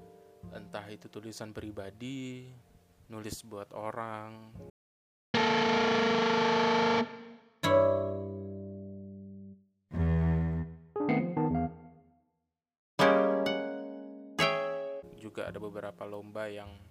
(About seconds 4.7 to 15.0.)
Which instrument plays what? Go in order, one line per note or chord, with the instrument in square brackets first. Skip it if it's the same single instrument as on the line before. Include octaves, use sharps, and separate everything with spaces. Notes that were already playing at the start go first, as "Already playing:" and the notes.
[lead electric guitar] A#3 A4
[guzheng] G2 E4 C#5
[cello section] E2
[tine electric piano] D4 G#4
D#3 A3 B3 C4 C7 C#7
F3
D#3 B3 A5
E2 F5
[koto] G3 G#3 A#3 C#4 G4
F#5
G#4 C#5 E5 G5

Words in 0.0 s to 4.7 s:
entah itu tulisan pribadi nulis buat orang